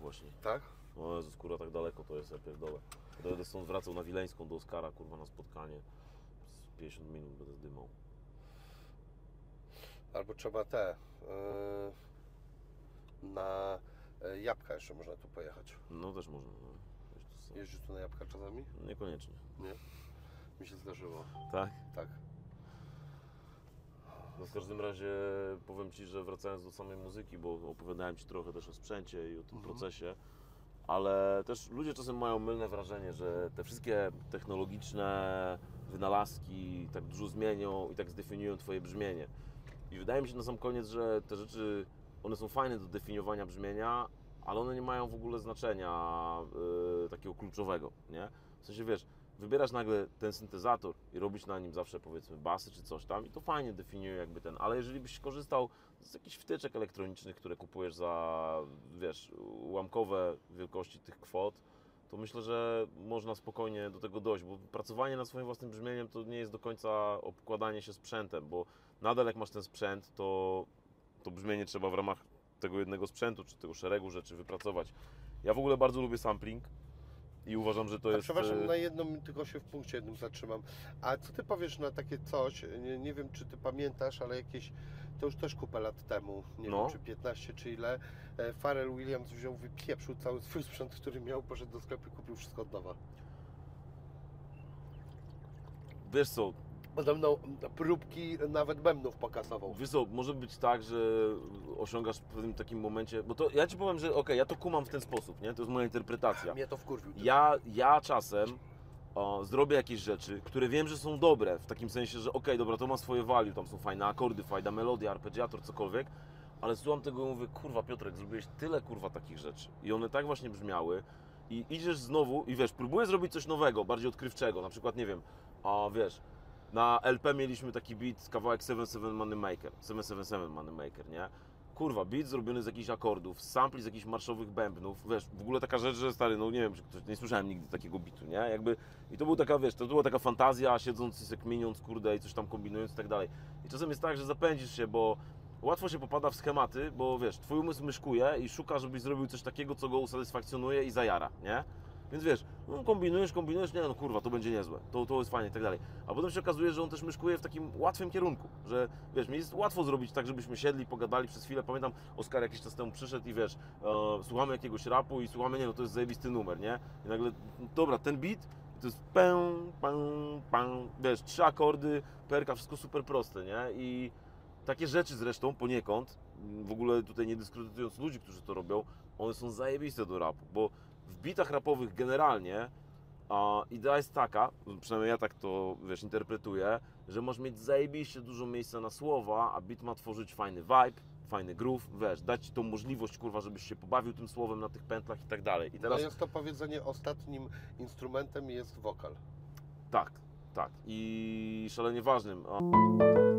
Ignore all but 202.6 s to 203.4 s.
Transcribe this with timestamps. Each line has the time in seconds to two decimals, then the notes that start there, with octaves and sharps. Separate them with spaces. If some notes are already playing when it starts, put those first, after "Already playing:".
Already playing: F3
202.72 A2 B5
203.00 A3 D5
203.16 B4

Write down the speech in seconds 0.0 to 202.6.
właśnie. Tak? O Jezus, kurwa, tak daleko to jest, ja pierdolę. Będę stąd wracał na Wileńską do Oskara, kurwa, na spotkanie. Z 50 minut będę zdymał. Albo trzeba te. Yy, na yy, jabłka jeszcze można tu pojechać. No też można, no. Jeździsz tu na jabłka czasami? Niekoniecznie. Nie? Mi się zdarzyło. Tak? Tak. No w każdym razie powiem Ci, że wracając do samej muzyki, bo opowiadałem Ci trochę też o sprzęcie i o tym procesie, ale też ludzie czasem mają mylne wrażenie, że te wszystkie technologiczne wynalazki tak dużo zmienią i tak zdefiniują Twoje brzmienie. I wydaje mi się na sam koniec, że te rzeczy, one są fajne do definiowania brzmienia, ale one nie mają w ogóle znaczenia yy, takiego kluczowego, nie? W sensie, wiesz, wybierasz nagle ten syntezator i robisz na nim zawsze, powiedzmy, basy czy coś tam i to fajnie definiuje jakby ten, ale jeżeli byś korzystał z jakichś wtyczek elektronicznych, które kupujesz za, wiesz, ułamkowe wielkości tych kwot, to myślę, że można spokojnie do tego dojść, bo pracowanie nad swoim własnym brzmieniem to nie jest do końca obkładanie się sprzętem, bo nadal jak masz ten sprzęt, to to brzmienie trzeba w ramach tego jednego sprzętu, czy tego szeregu rzeczy wypracować. Ja w ogóle bardzo lubię sampling I uważam, że to A jest... przepraszam, e, na jedną tylko się w punkcie jednym zatrzymam. A co ty powiesz na takie coś? Nie, nie wiem, czy ty pamiętasz, ale jakieś, to już też kupę lat temu, nie No. wiem, czy 15, czy ile, e, Pharrell Williams wziął, wypieprzył cały swój sprzęt, który miał, poszedł do sklepu i kupił wszystko od nowa. Wiesz co, Podobno próbki nawet bębnów pokasował. Wiesz co, może być tak, że osiągasz w pewnym takim momencie, bo to ja Ci powiem, że okej, ja to kumam w ten sposób, nie? To jest moja interpretacja. Mnie to wkurwił. Ja, ja czasem o, zrobię jakieś rzeczy, które wiem, że są dobre, w takim sensie, że okej, dobra, to ma swoje value, tam są fajne akordy, fajna melodia, arpeggiator, cokolwiek, ale słucham tego i mówię, kurwa Piotrek, zrobiłeś tyle kurwa takich rzeczy i one tak właśnie brzmiały i idziesz znowu i wiesz, próbuję zrobić coś nowego, bardziej odkrywczego, na przykład, nie wiem, a wiesz, na LP mieliśmy taki beat, kawałek 77 Money Maker, 777 Money Maker, nie? Kurwa, beat zrobiony z jakichś akordów, sampli z jakichś marszowych bębnów, wiesz, w ogóle taka rzecz, że stary, no nie wiem, czy ktoś, nie słyszałem nigdy takiego bitu, nie? Jakby, i to była taka, wiesz, to była taka fantazja, siedząc i jak miniąc, kurde, i coś tam kombinując i tak dalej. I czasem jest tak, że zapędzisz się, bo łatwo się popada w schematy, bo wiesz, twój umysł myszkuje i szuka, żebyś zrobił coś takiego, co go usatysfakcjonuje i zajara, nie? Więc wiesz, no kombinujesz, kombinujesz, nie no kurwa, to będzie niezłe, to, to jest fajnie i tak dalej. A potem się okazuje, że on też myszkuje w takim łatwym kierunku, że wiesz, mi jest łatwo zrobić tak, żebyśmy siedli, pogadali przez chwilę. Pamiętam, Oskar jakiś czas temu przyszedł i wiesz, e, słuchamy jakiegoś rapu i słuchamy, nie no to jest zajebisty numer, nie? I nagle, dobra, ten beat to jest pę, pę, pę, wiesz, trzy akordy, perka, wszystko super proste, nie? I takie rzeczy zresztą poniekąd, w ogóle tutaj nie dyskredytując ludzi, którzy to robią, one są zajebiste do rapu, bo w bitach rapowych generalnie a idea jest taka, przynajmniej ja tak to wiesz, interpretuję, że masz mieć zajebiście dużo miejsca na słowa, a beat ma tworzyć fajny vibe, fajny groove, wiesz, dać ci tą możliwość, kurwa, żebyś się pobawił tym słowem na tych pętlach i tak dalej. I Teraz... No jest to powiedzenie, ostatnim instrumentem jest wokal. Tak, tak. I szalenie ważnym.